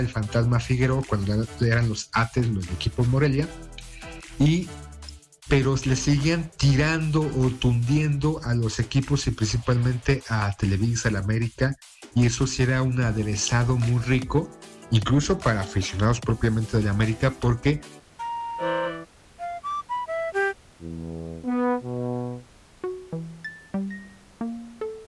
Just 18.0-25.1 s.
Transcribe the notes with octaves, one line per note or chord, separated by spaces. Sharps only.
A#5
E3 C5 D5
F5
D6
B5
E5
G4
E2
B3
B2
F#4
E3
A6
G3
A#6
A#3
A4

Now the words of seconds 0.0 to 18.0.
el Fantasma Figueroa cuando eran los Ates, los equipos Morelia, y pero le seguían tirando o tundiendo a los equipos y principalmente a Televisa, la América, y eso sí era un aderezado muy rico, incluso para aficionados propiamente de la América, porque